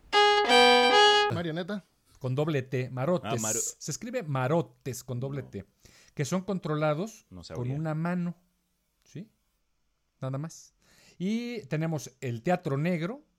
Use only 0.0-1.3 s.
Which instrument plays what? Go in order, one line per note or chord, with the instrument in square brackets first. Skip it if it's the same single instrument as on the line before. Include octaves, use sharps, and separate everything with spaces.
[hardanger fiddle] G#4
B3 G5
G#4